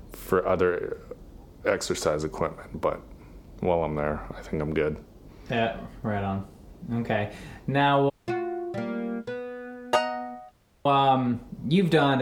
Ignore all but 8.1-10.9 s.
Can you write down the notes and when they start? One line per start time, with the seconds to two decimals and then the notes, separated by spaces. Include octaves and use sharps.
8.28 F4 F#4
8.74 G3 A#3
9.27 B3
9.93 D#5 F#5 A#5